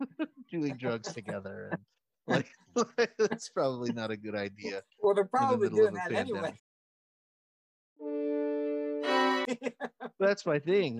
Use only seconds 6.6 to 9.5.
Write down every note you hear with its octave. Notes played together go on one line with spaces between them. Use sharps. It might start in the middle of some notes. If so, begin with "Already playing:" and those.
D4 A4
C4 F#4 D5 B5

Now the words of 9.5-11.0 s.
anyway. that's my thing.